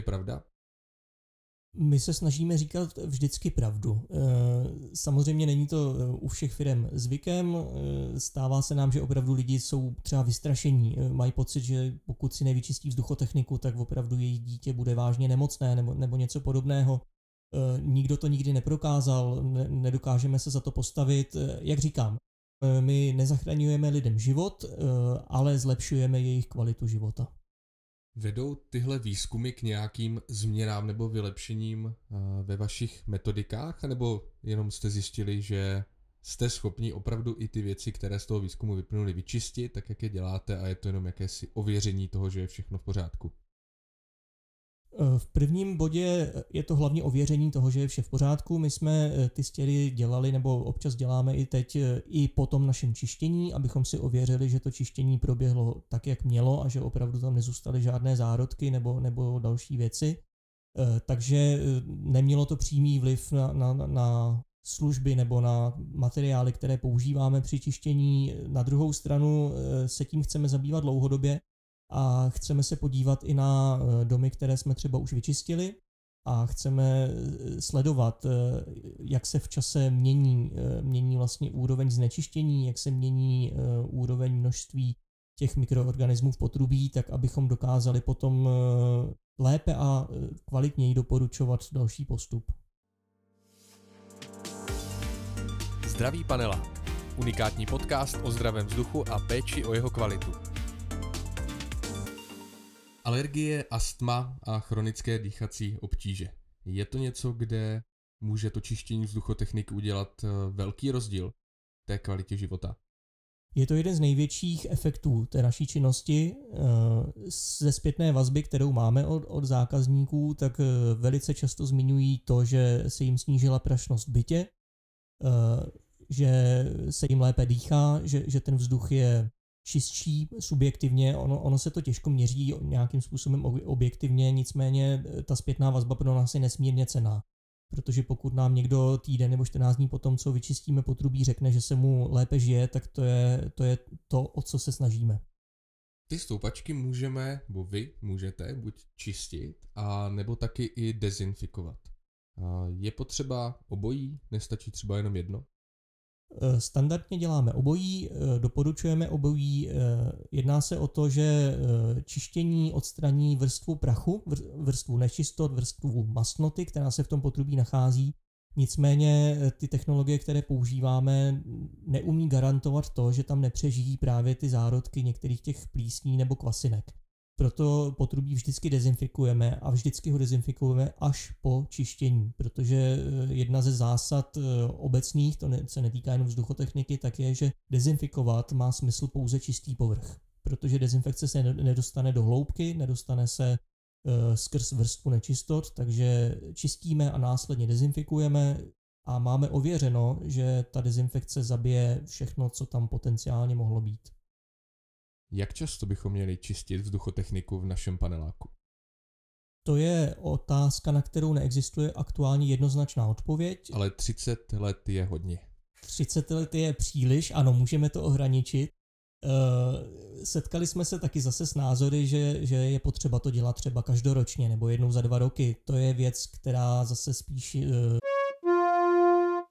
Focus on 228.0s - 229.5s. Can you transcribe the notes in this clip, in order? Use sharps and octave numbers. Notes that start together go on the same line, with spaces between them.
C#5
F4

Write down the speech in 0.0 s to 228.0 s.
je pravda? My se snažíme říkat vždycky pravdu. Eh, samozřejmě není to eh, u všech firm zvykem. Stává se nám, že opravdu lidi jsou třeba vystrašení. Mají pocit, že pokud si nevyčistí vzduchotechniku, tak opravdu jejich dítě bude vážně nemocné nebo, nebo něco podobného. Nikdo to nikdy neprokázal, nedokážeme se za to postavit. Jak říkám, Eh, my nezachraňujeme lidem život, eh, ale zlepšujeme jejich kvalitu života. Vedou tyhle výzkumy k nějakým změnám nebo vylepšením eh, ve vašich metodikách, nebo jenom jste zjistili, že jste schopni opravdu i ty věci, které z toho výzkumu vyplynuly, vyčistit, tak jak je děláte a je to jenom jakési ověření toho, že je všechno v pořádku? Eh, v prvním bodě je to hlavně ověření toho, že je vše v pořádku. My jsme eh, ty stěry dělali nebo občas děláme i teď eh, i po tom našem čištění, abychom si ověřili, že to čištění proběhlo tak, jak mělo a že opravdu tam nezůstaly žádné zárodky nebo, nebo další věci. Takže nemělo to přímý vliv na, na, na služby nebo na materiály, které používáme při čištění. Na druhou stranu se tím chceme zabývat dlouhodobě a chceme se podívat i na eh, domy, které jsme třeba už vyčistili a chceme eh, sledovat, eh, jak se v čase mění, mění vlastně úroveň znečištění, jak se mění úroveň množství těch mikroorganismů v potrubí, tak abychom dokázali potom lépe a kvalitněji doporučovat další postup. Zdraví panela. Unikátní podcast o zdravém vzduchu a péči o jeho kvalitu. Alergie, astma a chronické dýchací obtíže. Je to něco, kde může to čištění vzduchotechnik udělat eh, velký rozdíl té kvalitě života? Je to jeden z největších efektů té naší činnosti. Eh, ze zpětné vazby, kterou máme od, od zákazníků, tak eh, velice často zmiňují to, že se jim snížila prašnost bytě, že se jim lépe dýchá, že, že ten vzduch je čistší subjektivně, ono, ono se to těžko měří nějakým způsobem objektivně, nicméně eh, ta zpětná vazba pro nás je nesmírně cená. Protože pokud nám někdo týden nebo 14 dní po tom, co vyčistíme potrubí, řekne, že se mu lépe žije, tak to je to, je to o co se snažíme. Ty stoupačky můžeme, nebo vy můžete buď čistit, a nebo taky i dezinfikovat. Je potřeba obojí, nestačí třeba jenom jedno? Eh, standardně děláme obojí, eh, doporučujeme obojí. Eh, jedná se o to, že čištění odstraní vrstvu prachu, vrstvu nečistot, vrstvu masnoty, která se v tom potrubí nachází. Nicméně ty technologie, které používáme, neumí garantovat to, že tam nepřežijí právě ty zárodky některých těch plísní nebo kvasinek. Proto potrubí vždycky dezinfikujeme a vždycky ho dezinfikujeme až po čištění, protože eh, jedna ze zásad eh, obecných, to se netýká jenom vzduchotechniky, tak je, že dezinfikovat má smysl pouze čistý povrch, protože dezinfekce se nedostane do hloubky, nedostane se eh, skrz vrstvu nečistot, takže čistíme a následně dezinfikujeme a máme ověřeno, že ta dezinfekce zabije všechno, co tam potenciálně mohlo být. Jak často bychom měli čistit vzduchotechniku v našem paneláku? To je otázka, na kterou neexistuje aktuálně jednoznačná odpověď. Ale 30 let je hodně. 30 let je příliš, ano, můžeme to ohraničit. Eh, setkali jsme se taky zase s názory, že, že je potřeba to dělat třeba každoročně nebo jednou za dva roky. To je věc, která zase spíš uh,